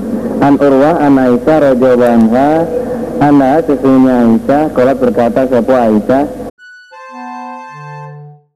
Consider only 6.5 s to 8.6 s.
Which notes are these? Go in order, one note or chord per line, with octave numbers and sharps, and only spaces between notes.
F#6
C5 A5
B3
D3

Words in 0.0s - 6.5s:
An Urwah an Aisyah radhiyallahu anha. Anha sesungguhnya Aisyah kalau berkata siapa Aisyah